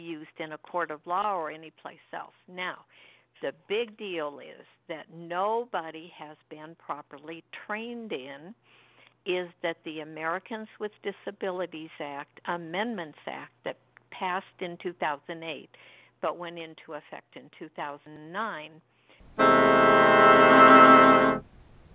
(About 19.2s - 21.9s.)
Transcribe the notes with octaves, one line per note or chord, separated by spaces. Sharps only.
E2 C3 G#3 A3 C4